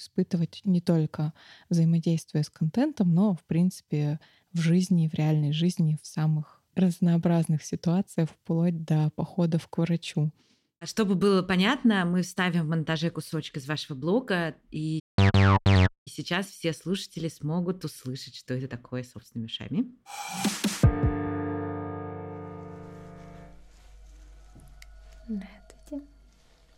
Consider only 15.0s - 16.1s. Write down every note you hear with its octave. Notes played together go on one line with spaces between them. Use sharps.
G2
G2
G2
F#2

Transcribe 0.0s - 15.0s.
испытывать не только взаимодействуя с контентом, но, в принципе, в жизни, в реальной жизни, в самых разнообразных ситуациях, вплоть до походов к врачу. Чтобы было понятно, мы вставим в монтаже кусочек из вашего блога, и